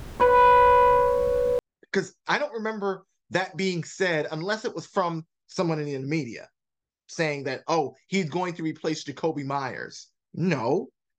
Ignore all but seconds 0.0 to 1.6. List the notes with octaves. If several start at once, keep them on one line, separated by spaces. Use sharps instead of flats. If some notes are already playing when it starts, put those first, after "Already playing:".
B4 C#5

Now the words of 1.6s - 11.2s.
Because i don't remember that being said unless it was from someone in the media saying that oh he's going to replace jakobi meyers no.